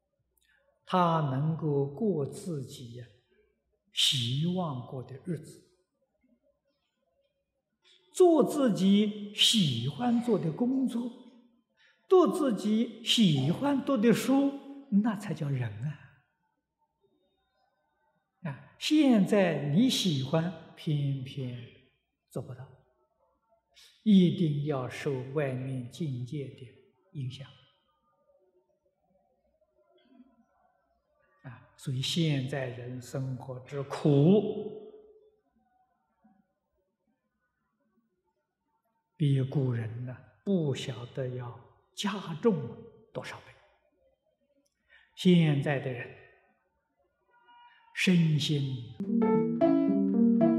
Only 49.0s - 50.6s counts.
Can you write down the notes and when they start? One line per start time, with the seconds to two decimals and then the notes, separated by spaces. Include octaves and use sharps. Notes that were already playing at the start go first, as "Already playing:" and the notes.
Already playing: G3
49.08 A#3
49.22 A4
49.35 E3
49.61 C#4 E4
49.88 G3
50.14 A#3
50.41 E3 E4